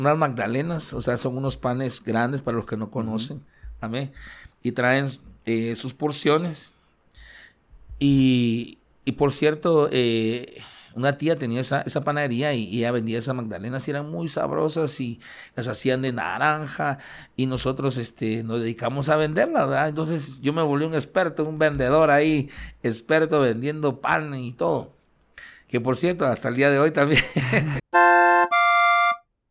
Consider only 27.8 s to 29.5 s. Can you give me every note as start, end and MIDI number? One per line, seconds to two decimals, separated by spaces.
27.94 28.44 65
27.94 28.44 72
27.94 28.44 81
28.52 29.11 77
28.52 29.11 86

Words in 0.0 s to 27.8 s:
unas magdalenas, o sea, son unos panes grandes para los que no conocen, amén, y traen eh, sus porciones. Y, y por cierto, una tía tenía esa, esa panadería y, ella vendía esas magdalenas y eran muy sabrosas y las hacían de naranja y nosotros este, nos dedicamos a venderlas, ¿verdad? Entonces yo me volví un experto, un vendedor ahí, experto vendiendo pan y todo. Que por cierto, hasta el día de hoy también